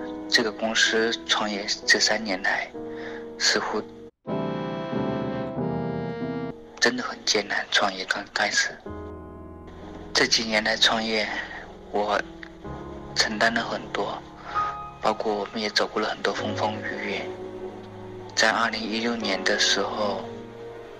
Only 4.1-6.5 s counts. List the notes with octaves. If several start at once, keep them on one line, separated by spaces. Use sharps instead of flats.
D2 C3 E3 G3 C4 D4 E4
E1 D2 C3 G3 D4
F1 E2 E3 G3 A#3
E2 C3 E3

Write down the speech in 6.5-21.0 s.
真的很艰难。创业刚开始，这几年来创业，我承担了很多，包括我们也走过了很多风风雨雨。在二零一六年的时候，